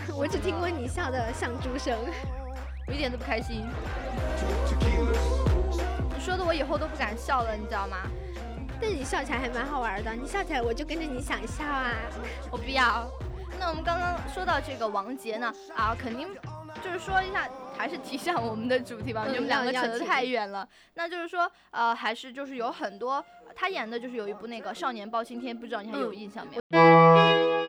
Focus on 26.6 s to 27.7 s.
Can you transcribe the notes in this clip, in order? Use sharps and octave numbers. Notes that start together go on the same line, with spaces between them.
E3 E4
G#4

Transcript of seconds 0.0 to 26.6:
我只听过你笑的像猪声，我一点都不开心。你说的我以后都不敢笑了，你知道吗？但你笑起来还蛮好玩的，你笑起来我就跟着你想笑啊。我不要。那我们刚刚说到这个王杰呢，啊，肯定就是说一下。还是提上我们的主题吧，你们两个扯得太远了。那就是说，呃，还是就是有很多他演的，就是有一部那个《少年包青天》，不知道你还有印象没有？